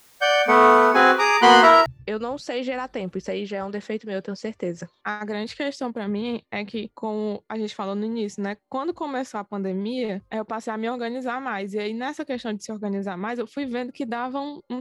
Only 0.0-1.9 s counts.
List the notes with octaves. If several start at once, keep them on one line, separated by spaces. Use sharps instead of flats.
D5 F#5 G6
A3 B3 F#5
C4 F#4 G#4 B4 G#5
G#4 A#5 D6 D#6
A#3 B3 F#4 B5 C6 F#6
E4 A#4 E5 A#5